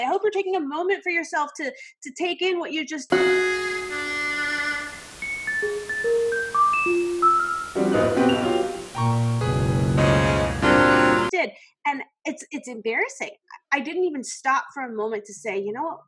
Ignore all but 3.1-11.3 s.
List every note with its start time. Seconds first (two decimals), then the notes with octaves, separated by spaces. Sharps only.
3.12 F#4 G#4
3.91 D4
5.22 C#7
5.47 A6
5.62 G#4
5.89 A6
6.04 A#4
6.32 G6
6.55 D6
6.73 E7
6.86 F4
7.22 E6
7.40 F6
7.75 F3 G3 C4 D4 F#4
7.92 F1 A#1 D#4 F#6
8.03 B4
8.16 B2 B3 C4 G4 B4
8.29 B1 G4 F7
8.42 F#3 F4 G4
8.95 A#2 G5 A#5 C#6
9.41 F#1 C#2 B2 G#4 B4
9.97 B1 C#3 F3 G#3 A3 D#5
10.62 G2 A#2 F#3 G3 A#3 C4 D4 F4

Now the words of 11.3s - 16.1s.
did." And it's it's embarrassing. I didn't even stop for a moment to say, you know what?